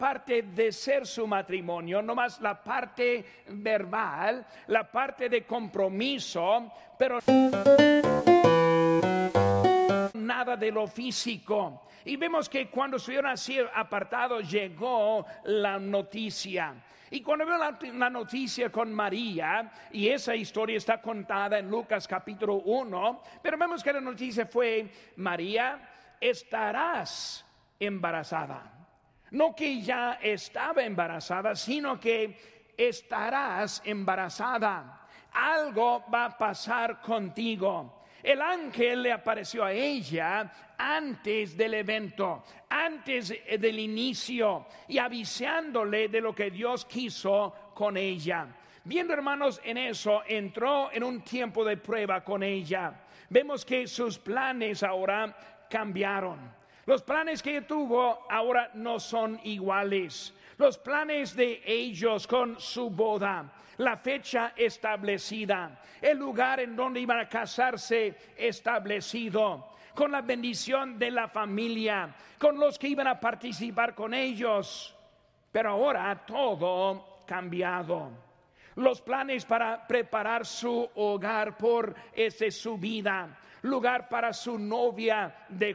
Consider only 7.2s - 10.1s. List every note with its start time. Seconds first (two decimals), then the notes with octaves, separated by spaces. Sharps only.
7.28 C4
7.53 G3
7.66 C#4
7.78 D4
8.03 D2
8.27 F4
8.44 E3
9.02 F#3
9.35 G2
9.64 F#4
9.89 G3